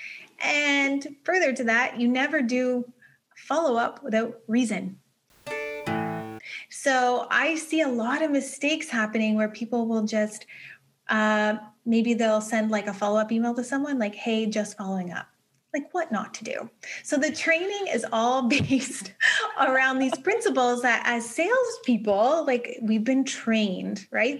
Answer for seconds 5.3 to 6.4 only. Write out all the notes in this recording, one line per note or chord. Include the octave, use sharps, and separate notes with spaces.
D4 A4
A2 E3